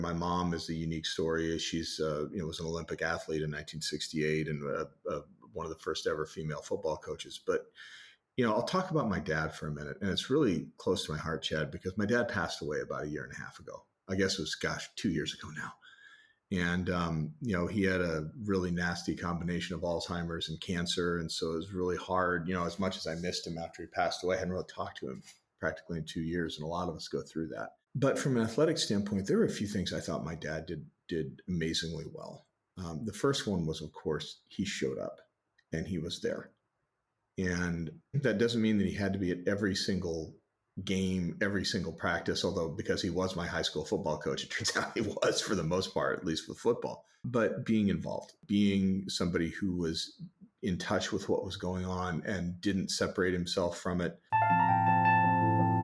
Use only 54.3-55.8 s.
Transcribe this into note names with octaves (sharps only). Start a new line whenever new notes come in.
A2 A5
F5
F3 C4 A5
A#5
A2 G5
F3 C4 A5
A2 A5
F3 C4
A2
F3 C4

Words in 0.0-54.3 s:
My mom is a unique story. She's, uh, you know, was an Olympic athlete in 1968 and uh, uh, one of the first ever female football coaches. But you know, I'll talk about my dad for a minute, and it's really close to my heart, Chad, because my dad passed away about a year and a half ago. I guess it was, gosh, two years ago now. And um, you know, he had a really nasty combination of Alzheimer's and cancer, and so it was really hard. You know, as much as I missed him after he passed away, I hadn't really talked to him practically in two years, and a lot of us go through that. But from an athletic standpoint, there were a few things I thought my dad did did amazingly well. Um, the first one was, of course, he showed up and he was there. And that doesn't mean that he had to be at every single game, every single practice, although because he was my high school football coach, it turns out he was for the most part, at least with football. But being involved, being somebody who was in touch with what was going on and didn't separate himself from it.